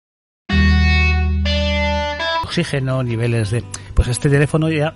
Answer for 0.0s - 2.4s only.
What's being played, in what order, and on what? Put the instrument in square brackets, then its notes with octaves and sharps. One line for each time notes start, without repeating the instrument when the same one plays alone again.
[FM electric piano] D#2 G3 [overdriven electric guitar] F#4
[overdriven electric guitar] D4
E4